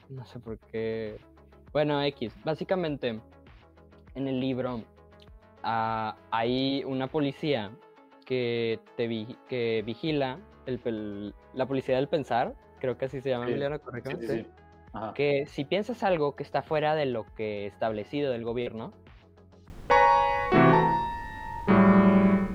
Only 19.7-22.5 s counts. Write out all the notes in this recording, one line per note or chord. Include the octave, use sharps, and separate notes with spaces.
B4 C#5 G#5 A#5 C#6
C3 E3 A3 F#4
A5 A#5
A2 F#3 G3 G#4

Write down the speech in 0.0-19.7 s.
no sé por qué... Bueno, X, básicamente en el libro ah, hay una policía que, te que vigila el, la policía del pensar, creo que así se llama, Emiliano, correctamente. Que si piensas algo que está fuera de lo que establecido del gobierno,